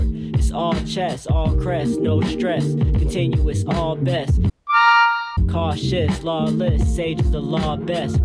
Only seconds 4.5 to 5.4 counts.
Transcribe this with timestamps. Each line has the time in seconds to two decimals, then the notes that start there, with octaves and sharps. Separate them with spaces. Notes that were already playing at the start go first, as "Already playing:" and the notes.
4.69 D6
4.72 F6
4.75 A#5